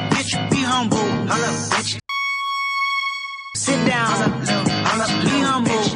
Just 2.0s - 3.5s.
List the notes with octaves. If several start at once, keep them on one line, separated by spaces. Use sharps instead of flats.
C#6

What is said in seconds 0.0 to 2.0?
Bitch, be humble. Hold up, bitch.